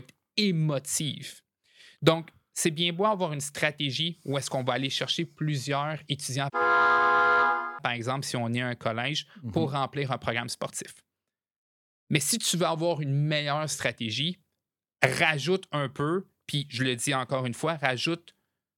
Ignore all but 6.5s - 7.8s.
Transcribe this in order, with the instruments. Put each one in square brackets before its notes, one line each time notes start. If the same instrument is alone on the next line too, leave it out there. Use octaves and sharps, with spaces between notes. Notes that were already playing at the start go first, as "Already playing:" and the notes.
[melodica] B3 F4 G#4